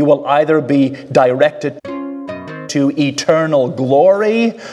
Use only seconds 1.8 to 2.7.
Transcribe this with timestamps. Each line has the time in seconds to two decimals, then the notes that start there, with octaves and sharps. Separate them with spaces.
1.85 C#4 F4
2.28 F#2 B2 D#5
2.47 D#3 C4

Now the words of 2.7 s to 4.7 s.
to eternal glory